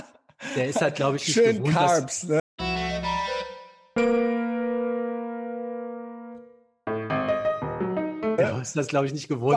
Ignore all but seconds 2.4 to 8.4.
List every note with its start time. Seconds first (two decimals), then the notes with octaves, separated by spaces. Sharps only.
2.60 C2 F3 E4 F#4
2.76 A3
2.90 D#5
3.04 G3 A#5 B5
3.28 B4 C5
3.96 A#3 A#4 B4 D7
6.87 A2
7.10 G#1
7.28 D#5
7.45 D#5
7.62 D#1
7.80 F#3
7.97 D#4
8.23 A3